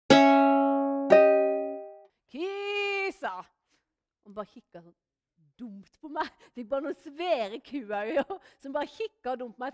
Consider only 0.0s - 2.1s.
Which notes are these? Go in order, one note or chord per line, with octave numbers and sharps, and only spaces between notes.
C#4 C#5 E5
G4 D#5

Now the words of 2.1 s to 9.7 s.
Kysa! Og bare kikka sånn dumt på meg. Fikk bare noen svære kuøyne som bare kikka dumt på meg.